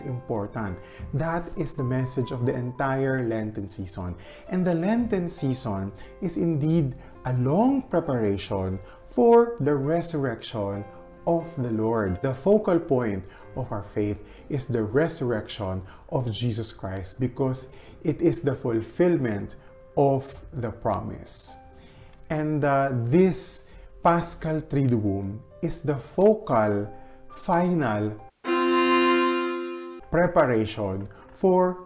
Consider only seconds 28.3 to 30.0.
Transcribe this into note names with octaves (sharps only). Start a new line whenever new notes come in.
C4 F4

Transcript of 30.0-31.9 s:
preparation for